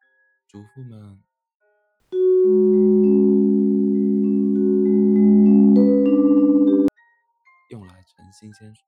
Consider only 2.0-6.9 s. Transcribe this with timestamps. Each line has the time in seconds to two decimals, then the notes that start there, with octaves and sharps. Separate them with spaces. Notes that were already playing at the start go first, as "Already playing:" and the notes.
2.12 F#4
2.44 G#3
2.74 G#3
3.04 C#4
3.34 F#4
3.64 G#3
3.95 G#3
4.24 C#4
4.56 F#4
4.85 G#3
5.16 G#3
5.46 C#4
5.76 B4
6.06 D4
6.37 D4
6.67 G4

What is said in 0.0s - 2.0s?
主妇们